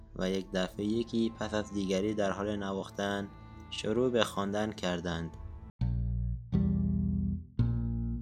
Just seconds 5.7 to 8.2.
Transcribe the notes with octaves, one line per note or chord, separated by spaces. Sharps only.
A#1
B1 E2 G3
A#1 A#2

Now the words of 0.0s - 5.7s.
و یک دفعه یکی پس از دیگری در حال نواختن شروع به خواندن کردند